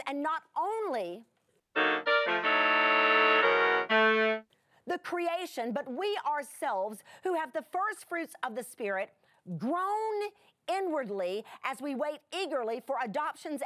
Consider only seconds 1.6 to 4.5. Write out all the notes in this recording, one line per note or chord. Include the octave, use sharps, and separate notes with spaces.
D3 F#3 A#3 C#4 D#4 A4
A#4 D5
F3 A3
F#3 A3 D#4 E4 A4 C#5
E2 B2 F#3 C#4 A#4
A3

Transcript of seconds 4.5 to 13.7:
the creation, but we ourselves who have the first fruits of the spirit groan inwardly as we wait eagerly for adoptions